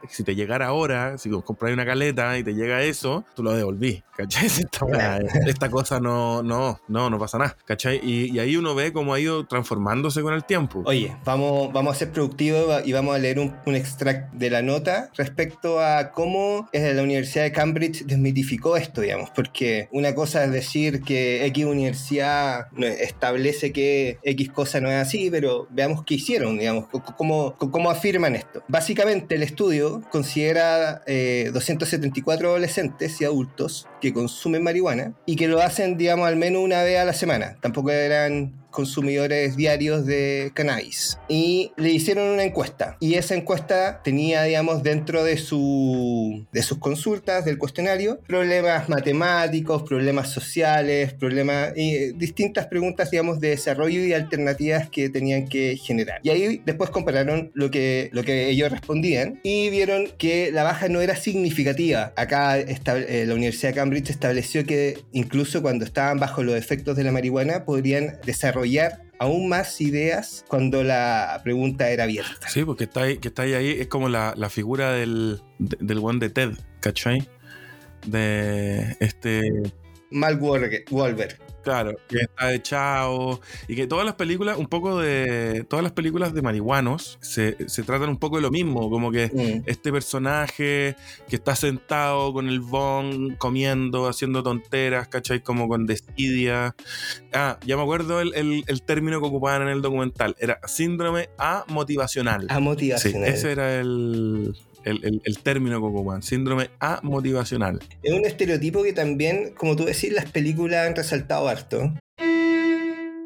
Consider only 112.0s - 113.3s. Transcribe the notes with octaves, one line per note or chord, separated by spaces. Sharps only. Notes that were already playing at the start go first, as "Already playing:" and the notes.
E4